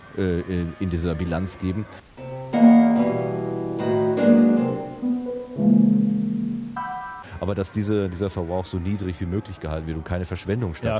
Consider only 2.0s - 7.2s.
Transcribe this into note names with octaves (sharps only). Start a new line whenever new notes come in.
C3
E2 A#3 D#5 F#5
B2 E3 G3
A2 D#3 F#4
F#3 G#3 A#3 B3 D4
C3
B3
B4
C#3 E3 F3 G#3 A#3
F#5 B5 D6 E6 G6